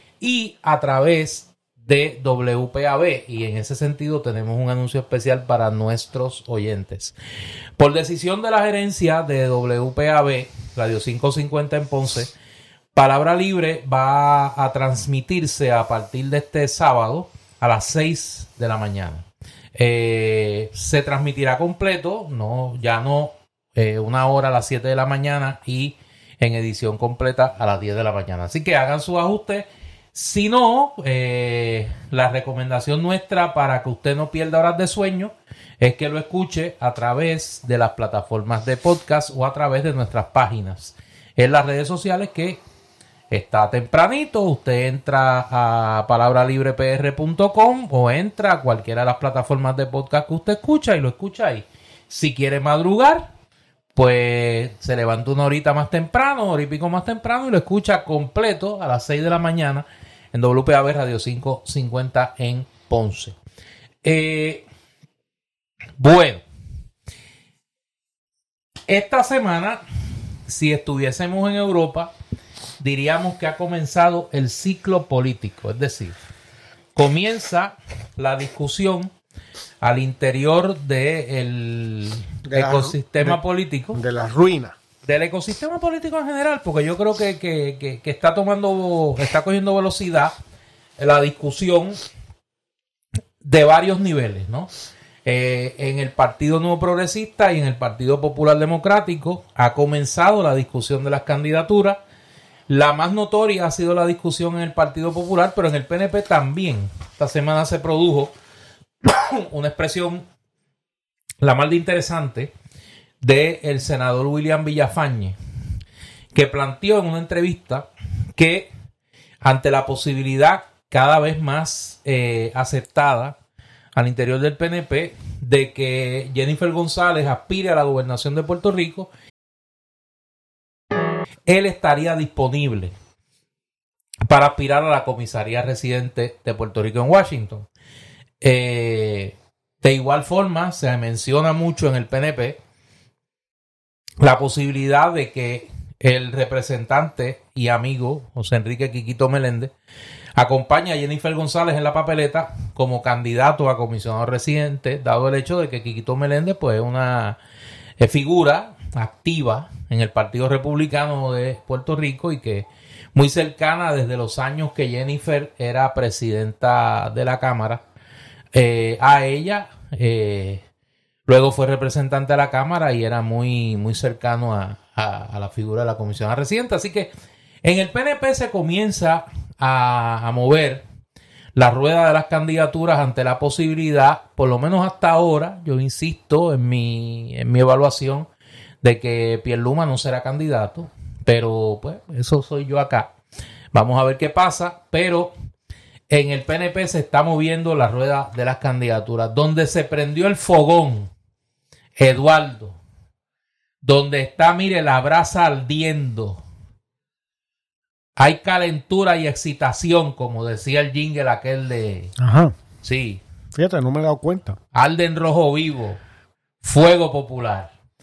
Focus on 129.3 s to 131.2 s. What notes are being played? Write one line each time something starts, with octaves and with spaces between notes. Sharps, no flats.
E3 F#3 G#4 C#5 D5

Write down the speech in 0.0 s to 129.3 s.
Y a través de WPAB. Y en ese sentido tenemos un anuncio especial para nuestros oyentes. Por decisión de la gerencia de WPAB, Radio 550 en Ponce, Palabra Libre va a transmitirse a partir de este sábado a las 6 de la mañana. Eh, se transmitirá completo, no, ya no eh, una hora a las 7 de la mañana y en edición completa a las 10 de la mañana. Así que hagan su ajuste. Si no, eh, la recomendación nuestra para que usted no pierda horas de sueño es que lo escuche a través de las plataformas de podcast o a través de nuestras páginas en las redes sociales que está tempranito. Usted entra a palabralibrepr.com o entra a cualquiera de las plataformas de podcast que usted escucha y lo escucha ahí. Si quiere madrugar, pues se levanta una horita más temprano, hora más temprano y lo escucha completo a las 6 de la mañana en WPAB Radio 550 en Ponce. Eh, bueno, esta semana, si estuviésemos en Europa, diríamos que ha comenzado el ciclo político, es decir, comienza la discusión al interior del De ecosistema de- político De la ruina. del ecosistema político en general, porque yo creo que, que- que- que está tomando, está cogiendo velocidad la discusión de varios niveles, ¿no? Eh, en el Partido Nuevo Progresista y en el Partido Popular Democrático ha comenzado la discusión de las candidaturas. La más notoria ha sido la discusión en el Partido Popular, pero en el PNP también. Esta semana se produjo una expresión, la más de interesante, del senador William Villafañe, que planteó en una entrevista que ante la posibilidad cada vez más eh, aceptada al interior del PNP de que Jennifer González aspire a la gobernación de Puerto Rico,